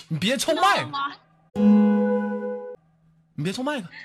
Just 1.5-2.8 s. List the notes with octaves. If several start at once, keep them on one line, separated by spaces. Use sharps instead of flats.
G#3 A#3 B4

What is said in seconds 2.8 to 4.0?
你别冲麦克，